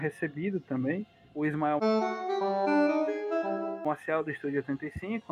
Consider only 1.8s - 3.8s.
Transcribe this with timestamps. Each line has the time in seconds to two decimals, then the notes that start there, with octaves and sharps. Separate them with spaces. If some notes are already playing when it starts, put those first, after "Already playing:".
1.81 A3
2.01 F#4
2.29 G4
2.41 G3
2.66 D4
2.88 D#4
3.07 G#4
3.31 E4
3.43 G3
3.60 E4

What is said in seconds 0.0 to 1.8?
recebido também o Ismael